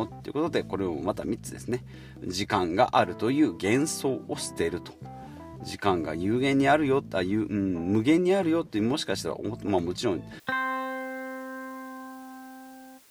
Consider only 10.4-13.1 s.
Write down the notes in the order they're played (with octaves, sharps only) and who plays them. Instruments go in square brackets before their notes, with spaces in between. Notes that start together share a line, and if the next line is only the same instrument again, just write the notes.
[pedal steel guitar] C4 C5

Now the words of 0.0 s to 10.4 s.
っていうことでこれもまた3つですね。時間があるという幻想を捨てると。時間が有限にあるよあいう、うん、無限にあるよってもしかしたら、まあ、もちろん